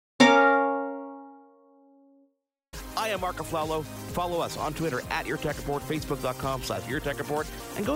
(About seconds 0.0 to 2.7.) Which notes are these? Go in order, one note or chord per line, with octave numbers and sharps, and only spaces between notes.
C#4 A#4 F5 D6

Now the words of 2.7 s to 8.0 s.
I am Marc Aflalo. Follow us on Twitter at Your Tech Report, Facebook.com slash Your Tech Report, and go